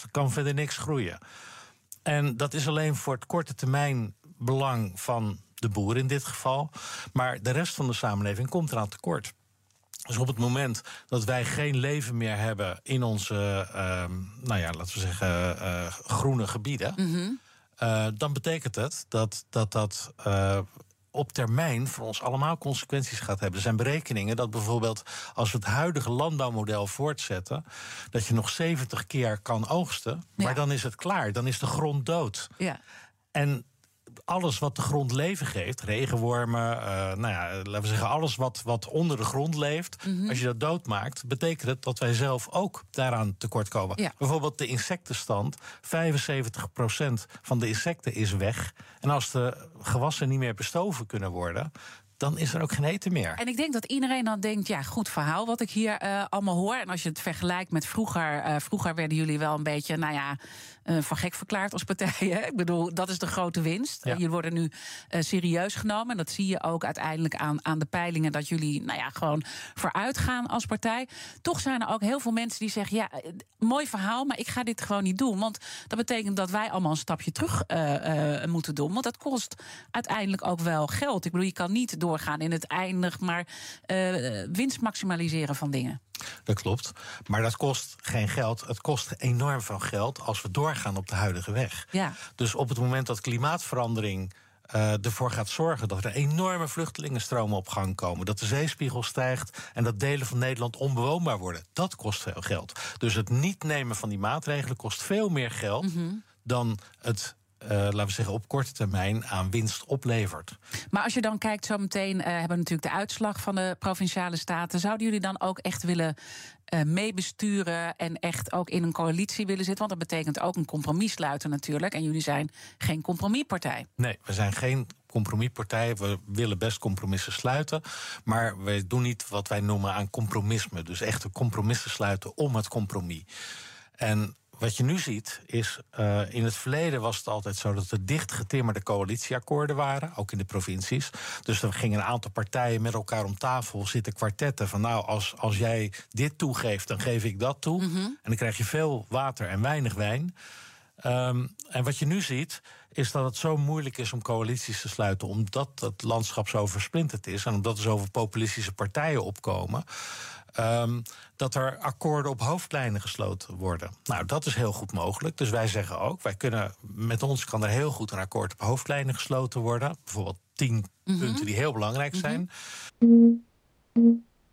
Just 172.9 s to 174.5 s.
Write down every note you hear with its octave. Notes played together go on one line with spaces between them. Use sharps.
A#3
A#3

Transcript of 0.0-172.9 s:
Er kan verder niks groeien. En dat is alleen voor het korte termijn belang van de boer in dit geval. Maar de rest van de samenleving komt eraan tekort. Dus op het moment dat wij geen leven meer hebben in onze, uh, nou ja, laten we zeggen, uh, groene gebieden, mm -hmm. uh, dan betekent het dat dat, dat uh, op termijn voor ons allemaal consequenties gaat hebben. Er zijn berekeningen dat bijvoorbeeld als we het huidige landbouwmodel voortzetten, dat je nog 70 keer kan oogsten, maar ja. dan is het klaar, dan is de grond dood. Ja. En alles wat de grond leven geeft, regenwormen, uh, nou ja, laten we zeggen, alles wat, wat onder de grond leeft, mm -hmm. als je dat doodmaakt, betekent het dat wij zelf ook daaraan tekort komen. Ja. Bijvoorbeeld de insectenstand, 75% van de insecten is weg. En als de gewassen niet meer bestoven kunnen worden, dan is er ook geen eten meer. En ik denk dat iedereen dan denkt, ja, goed verhaal wat ik hier uh, allemaal hoor. En als je het vergelijkt met vroeger, uh, vroeger werden jullie wel een beetje, nou ja, uh, van gek verklaard als partij. Hè? Ik bedoel, dat is de grote winst. Ja. jullie worden nu serieus genomen. En dat zie je ook uiteindelijk aan, aan de peilingen, dat jullie, nou ja, gewoon vooruit gaan als partij. Toch zijn er ook heel veel mensen die zeggen, ja, mooi verhaal, maar ik ga dit gewoon niet doen. Want dat betekent dat wij allemaal een stapje terug moeten doen. Want dat kost uiteindelijk ook wel geld. Ik bedoel, je kan niet door doorgaan in het eindig maar uh, winst maximaliseren van dingen. Dat klopt. Maar dat kost geen geld. Het kost enorm veel geld als we doorgaan op de huidige weg. Ja. Dus op het moment dat klimaatverandering. Uh, ervoor gaat zorgen dat er enorme vluchtelingenstromen op gang komen. Dat de zeespiegel stijgt en dat delen van Nederland onbewoonbaar worden. Dat kost veel geld. Dus het niet nemen van die maatregelen kost veel meer geld mm -hmm. dan het uh, laten we zeggen, op korte termijn aan winst oplevert. Maar als je dan kijkt, zo meteen uh, hebben we natuurlijk de uitslag van de provinciale staten. Zouden jullie dan ook echt willen uh, meebesturen en echt ook in een coalitie willen zitten? Want dat betekent ook een compromis sluiten natuurlijk. En jullie zijn geen compromispartij. Nee, we zijn geen compromispartij. We willen best compromissen sluiten. Maar we doen niet wat wij noemen aan compromisme. Dus echte compromissen sluiten om het compromis. En wat je nu ziet is, uh, in het verleden was het altijd zo dat er dicht getimmerde coalitieakkoorden waren, ook in de provincies. Dus er gingen een aantal partijen met elkaar om tafel zitten kwartetten van nou, als, als jij dit toegeeft, dan geef ik dat toe. Mm -hmm. En dan krijg je veel water en weinig wijn. Um, en wat je nu ziet, is dat het zo moeilijk is om coalities te sluiten, omdat het landschap zo versplinterd is en omdat er zoveel populistische partijen opkomen. Um, dat er akkoorden op hoofdlijnen gesloten worden. Nou, dat is heel goed mogelijk. Dus wij zeggen ook, wij kunnen, met ons kan er heel goed een akkoord op hoofdlijnen gesloten worden. Bijvoorbeeld tien punten die heel belangrijk zijn.